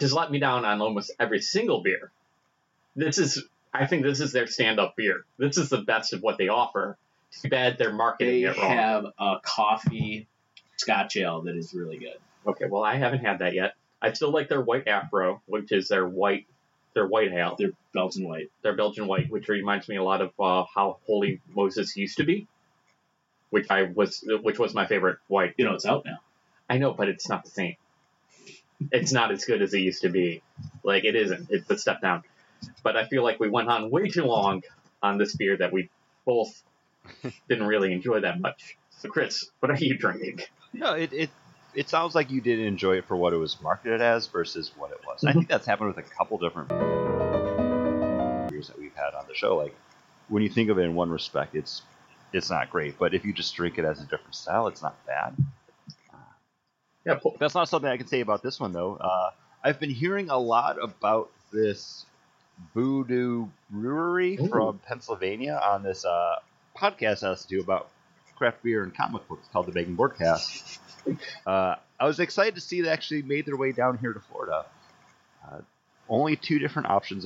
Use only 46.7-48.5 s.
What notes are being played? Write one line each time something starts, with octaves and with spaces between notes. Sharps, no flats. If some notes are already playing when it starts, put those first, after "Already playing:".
Already playing: F1 F3 D5 D#5
G#3 B4
B4
F2 A#4
D#5
G#2 D5
B4
B3 D#5
B4
D#4 D5
D#5
F#3
F5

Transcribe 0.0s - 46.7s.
has let me down on almost every single beer, this is I think this is their stand-up beer. This is the best of what they offer. Too bad they're marketing They it wrong. They have a coffee Scotch ale that is really good. Okay, well I haven't had that yet. I still like their white Afro, which is their white their white ale, They're Belgian white. They're Belgian white, which reminds me a lot of uh, how Holy Moses used to be, which I was which was my favorite white. You know, it's out now. I know, but it's not the same. It's not as good as it used to be. Like it isn't. It's a step down. But I feel like we went on way too long on this beer that we both didn't really enjoy that much. So, Chris, what are you drinking? No, it, it it sounds like you did enjoy it for what it was marketed as versus what it was. I think that's happened with a couple different